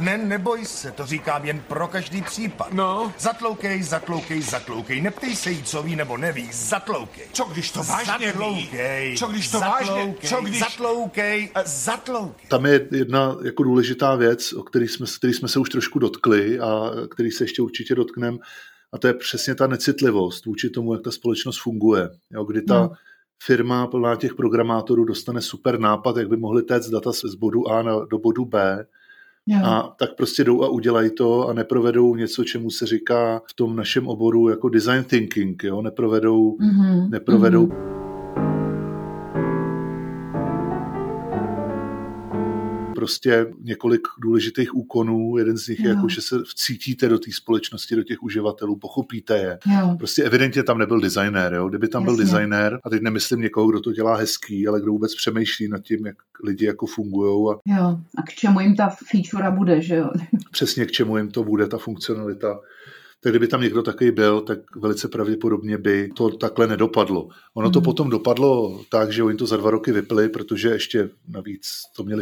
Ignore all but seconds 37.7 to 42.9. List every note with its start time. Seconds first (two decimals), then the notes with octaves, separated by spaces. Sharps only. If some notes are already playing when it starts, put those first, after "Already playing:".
Already playing: F#2 D3 G3
38.36 F#2 D#3 G#3 C4
39.34 C3 E3 A3 C#4
40.34 F2 C#3 E3 A3 D4
40.46 E4
40.59 F4
40.71 F#4
40.94 G4
41.07 A4
41.20 A#4
41.32 G#2 F3 A3 F#4
41.44 F4
41.57 D4
41.69 C#4
42.31 G#2 F3 A3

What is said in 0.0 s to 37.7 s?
Ne, neboj se, to říkám jen pro každý případ. No. Zatloukej, zatloukej, zatloukej. Neptej se jí, co ví nebo neví. Zatloukej. Co když to vážně ví? Zatloukej. Co když to vážně? Zatloukej, Co když... Zatloukej, zatloukej. Tam je jedna jako důležitá věc, o který jsme, který jsme se už trošku dotkli a který se ještě určitě dotkneme, a to je přesně ta necitlivost vůči tomu, jak ta společnost funguje. Jo, kdy ta Hmm. firma plná těch programátorů dostane super nápad, jak by mohli téct data z bodu A na, do bodu B, Jo. a tak prostě jdou a udělají to a neprovedou něco, čemu se říká v tom našem oboru jako design thinking, jo? neprovedou, Mhm, neprovedou mhm.